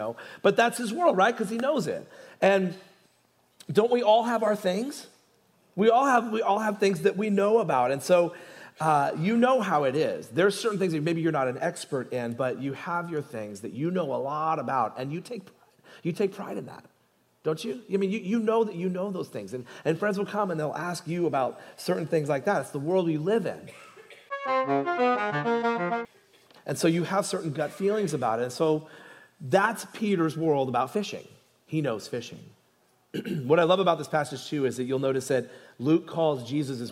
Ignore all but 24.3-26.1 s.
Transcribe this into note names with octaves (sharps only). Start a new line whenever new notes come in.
C#5
C4
C#3
F4
B3
G#3
D3
A#3
A#3
F3
A#3